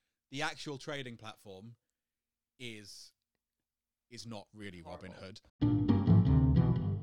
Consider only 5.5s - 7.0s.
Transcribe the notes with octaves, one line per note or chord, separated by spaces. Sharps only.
G#1 A#2 D4
F#1 G2 A#3 C#4
A1 G#2 E3 F3
D#1 D2 C3
A#1 B2 E3
G1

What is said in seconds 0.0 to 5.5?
the actual trading platform is is not really Robin Hood.